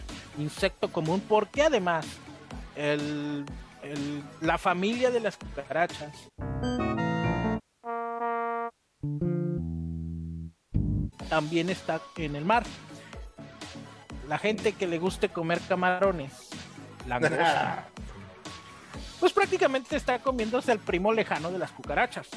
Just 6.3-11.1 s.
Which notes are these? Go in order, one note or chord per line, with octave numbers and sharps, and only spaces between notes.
G1 C2
B3 G6
D#2 A2 C3 F#4 D#5 D#6
E3 F5 A#5
A#1 F3 D7
A3
A#3
A#3
D3
D3 F3
E2
G#1 D2 G2 A#2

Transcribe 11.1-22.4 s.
también está en el mar. La gente que le guste comer camarones, langosta, pues prácticamente está comiéndose al primo lejano de las cucarachas.